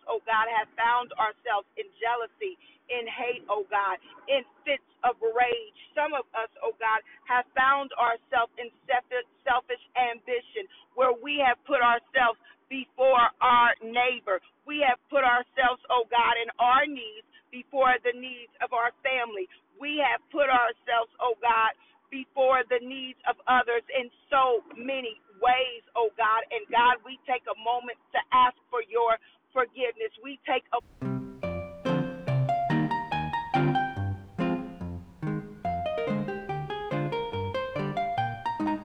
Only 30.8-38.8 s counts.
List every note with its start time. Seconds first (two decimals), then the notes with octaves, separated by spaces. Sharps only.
31.02 C3 G3
31.43 F2 D5
31.85 D3 F3 G#3 C4 C5
32.28 C3 D5
32.49 F5
32.70 D#3 G3 A#3 D#4 A#5
32.91 A#5
33.12 D#2 G#5
33.33 A#5
33.54 D3 G3 C4 F4 G5
33.75 G5
33.96 G2
34.39 F3 G#3 C4 F4
34.81 F2
35.22 D#3 G#3
35.65 F2 F5
35.86 D#5
35.98 A#4
36.07 D3 G#3 C5
36.28 G4
36.49 D2 G4
36.70 G#4
36.91 D3 G#3 D4 F4 C5
37.12 A#4
37.33 G2 A#4
37.54 C5
37.76 D3 G3 D5
37.97 F5
38.17 A#2 G5
38.46 A#5
38.60 G#3 D#4
38.67 A#5